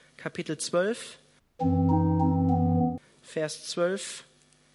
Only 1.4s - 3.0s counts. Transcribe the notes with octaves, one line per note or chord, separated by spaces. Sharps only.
F#2 E3 C4
D#4
C4
B3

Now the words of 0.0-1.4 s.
Kapitel 12,